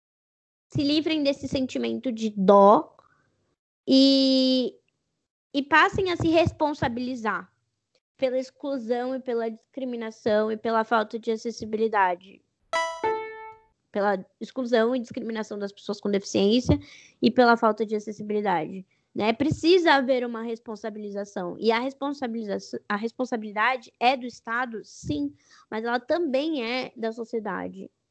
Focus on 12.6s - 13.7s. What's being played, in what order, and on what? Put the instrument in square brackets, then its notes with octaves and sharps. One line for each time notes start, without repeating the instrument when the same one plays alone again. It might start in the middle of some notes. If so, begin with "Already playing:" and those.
[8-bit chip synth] E5 B5
[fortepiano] A4